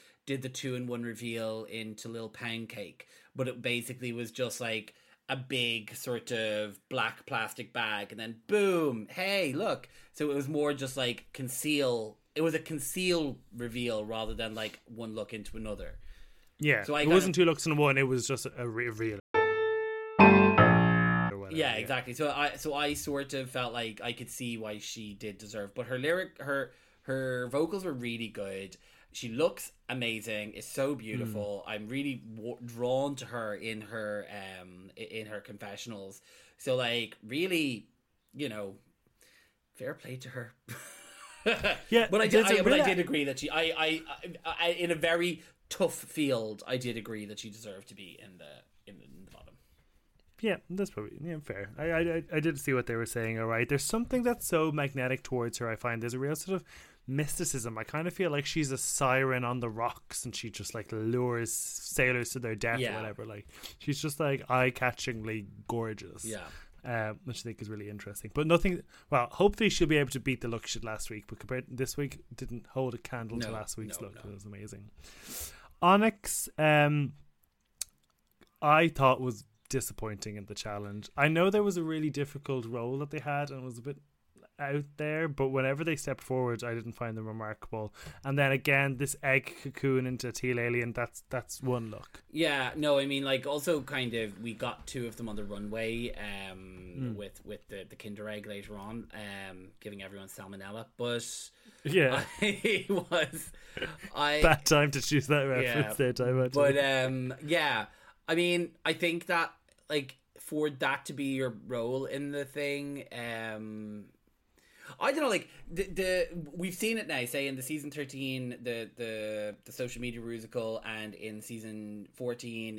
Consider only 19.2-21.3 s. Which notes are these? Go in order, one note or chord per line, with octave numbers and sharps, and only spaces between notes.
A4
G1 G3 A3 A5 C6 D#7
A#1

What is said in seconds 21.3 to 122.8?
or whatever. yeah. exactly. So i so i sort of felt like i could see why she did deserve but her lyric her her vocals were really good she looks amazing. Is so beautiful. I'm really w- drawn to her in her um in her confessionals. So like really you know fair play to her. Yeah, but I did, I, but I did agree that she, I, I, I, I, in a very tough field, I did agree that she deserved to be in the in the, in the bottom. Yeah, that's probably yeah, fair. I, I I- did see what they were saying. All right, there's something that's so magnetic towards her. I find there's a real sort of mysticism. I kind of feel like she's a siren on the rocks, and she just like lures sailors to their death Yeah. or whatever. Like she's just like eye-catchingly gorgeous. Yeah, um, which I think is really interesting. But nothing. Well, hopefully she'll be able to beat the look she did last week. But compared this week, didn't hold a candle to last week's no, look. no. It was amazing. Onyx, um, I thought was disappointing in the challenge. I know there was a really difficult role that they had, and it was a bit out there. But whenever they stepped forward, I didn't find them remarkable. And then again, this egg cocoon into teal alien. That's that's one look. yeah. No, I mean, like, also kind of, we got two of them on the runway, um, Hmm. with with the the Kinder Egg later on, um, giving everyone salmonella. But Yeah, I was, I bad time to choose that reference Yeah, there. But um, yeah, I mean, I think that like for that to be your role in the thing, um, I don't know. Like the, the we've seen it now. Say in the season thirteen, the the the social media musical, and in season fourteen,